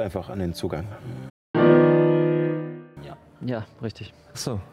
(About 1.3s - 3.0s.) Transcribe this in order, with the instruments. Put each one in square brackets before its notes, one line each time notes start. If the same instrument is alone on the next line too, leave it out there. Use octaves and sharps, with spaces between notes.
[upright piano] D#3 F3 B3 D5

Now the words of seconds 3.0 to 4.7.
Ja, richtig. Ach so.